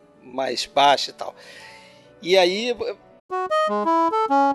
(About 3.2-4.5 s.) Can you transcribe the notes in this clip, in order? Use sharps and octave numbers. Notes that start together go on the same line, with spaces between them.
F#4
D#5
G#3
E4
A4
C#4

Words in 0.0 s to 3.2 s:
mais baixa e tal. E aí